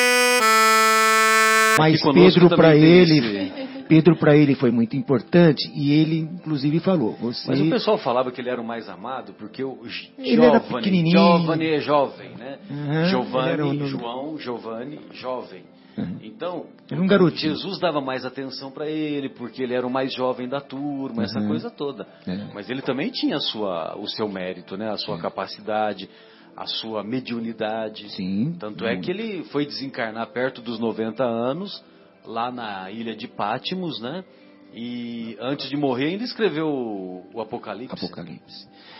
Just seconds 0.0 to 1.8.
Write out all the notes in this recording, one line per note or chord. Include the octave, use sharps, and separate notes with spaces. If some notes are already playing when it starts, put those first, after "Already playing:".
Already playing: B3
A3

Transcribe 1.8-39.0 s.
Mas Pedro para ele, esse- Pedro para ele foi muito importante e ele inclusive falou, você Mas o pessoal falava que ele era o mais amado porque o Ele era Giovanni, pequenininho. É jovem, né? Uhum, Giovanni, era o- João, Giovanni, jovem. Uhum. Então, Era um. Jesus dava mais atenção para ele porque ele era o mais jovem da turma, essa Uhum. coisa toda. É. Mas ele também tinha sua, o seu mérito, né? A sua capacidade, a sua mediunidade. Sim. Tanto é que ele foi desencarnar perto dos 90 anos, lá na ilha de Pátimos, né? E antes de morrer ainda escreveu o, o Apocalipse. Apocalipse.